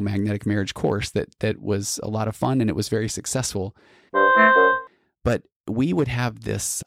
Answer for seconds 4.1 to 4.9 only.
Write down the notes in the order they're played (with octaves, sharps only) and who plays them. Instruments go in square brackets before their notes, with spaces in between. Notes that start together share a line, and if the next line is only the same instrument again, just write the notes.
[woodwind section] G2 C5
E3 A3 C4
F#2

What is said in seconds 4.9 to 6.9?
But we would have this.